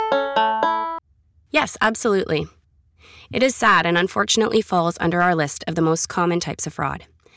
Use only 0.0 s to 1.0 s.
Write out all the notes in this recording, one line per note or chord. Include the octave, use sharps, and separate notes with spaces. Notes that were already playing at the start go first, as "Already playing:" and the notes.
Already playing: A4
C#4
A3
E4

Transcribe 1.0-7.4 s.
Yes, absolutely. It is sad and unfortunately falls under our list of the most common types of fraud.